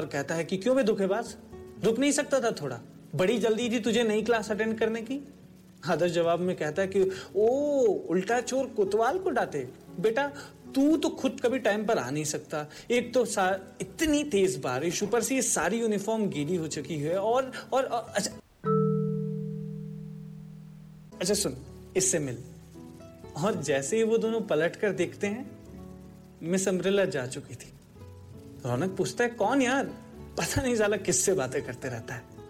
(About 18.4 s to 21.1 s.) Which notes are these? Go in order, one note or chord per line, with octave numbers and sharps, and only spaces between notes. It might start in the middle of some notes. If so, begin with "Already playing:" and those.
D#3 G3 A4 E6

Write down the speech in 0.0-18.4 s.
कहता है कि क्यों मैं धोखेबाज रुक नहीं सकता था थोड़ा। बड़ी जल्दी थी तुझे नई क्लास अटेंड करने की? आदर्श जवाब में कहता है कि ओ उल्टा चोर कोतवाल को डांटे। बेटा तू तो खुद कभी टाइम पर आ नहीं सकता। एक तो इतनी तेज बारिश ऊपर से ये सारी यूनिफॉर्म गीली हो चुकी है और और, अच्छा